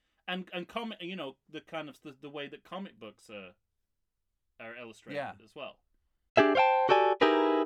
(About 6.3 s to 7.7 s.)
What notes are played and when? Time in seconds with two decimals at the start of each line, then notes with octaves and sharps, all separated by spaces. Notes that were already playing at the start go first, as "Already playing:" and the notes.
6.37 D4 G4 G#4 E5
6.55 C5 C#5 F5 G5 A5
6.89 F#4 G4 A4 D5 G#5
7.21 D#4 E4 G4 G#4 A#4 B4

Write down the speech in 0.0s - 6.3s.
and and comic you know the kind of the, the way that comic books are are illustrated Yeah. as well